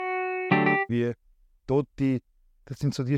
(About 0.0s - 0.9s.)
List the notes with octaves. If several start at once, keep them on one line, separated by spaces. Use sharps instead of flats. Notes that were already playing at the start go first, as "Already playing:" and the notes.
Already playing: F#4
D3 F#3 A3 D4 G4
G4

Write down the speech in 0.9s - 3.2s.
wie Totti. Das sind so die